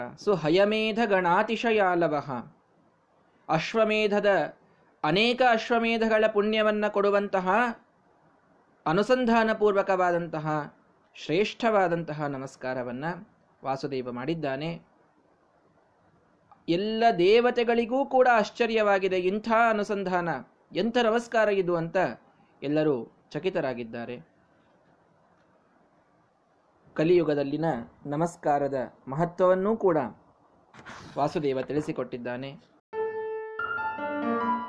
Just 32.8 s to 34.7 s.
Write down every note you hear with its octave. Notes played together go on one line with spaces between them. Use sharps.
A4
F6
A5
D4
A#3
B5